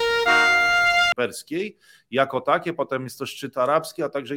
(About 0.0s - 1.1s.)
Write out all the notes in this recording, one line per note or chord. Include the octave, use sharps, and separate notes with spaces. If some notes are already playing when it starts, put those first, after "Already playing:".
Already playing: A#4
A#3 D#4 F#4 F5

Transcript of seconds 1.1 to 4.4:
Perskiej jako takie, potem jest to szczyt arabski, a także